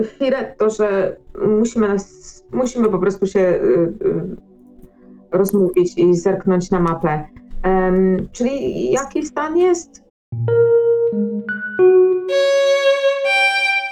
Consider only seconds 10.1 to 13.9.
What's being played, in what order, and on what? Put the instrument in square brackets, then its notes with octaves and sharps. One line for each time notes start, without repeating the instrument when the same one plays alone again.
[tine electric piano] A#2
A#4
G#3
F#6
F#4
[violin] C#5
G5